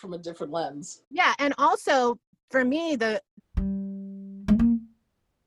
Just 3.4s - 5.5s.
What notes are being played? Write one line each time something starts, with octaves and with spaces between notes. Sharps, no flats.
G3
G#3
A#3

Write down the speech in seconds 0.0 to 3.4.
from a different lens. Yeah, and also for me, the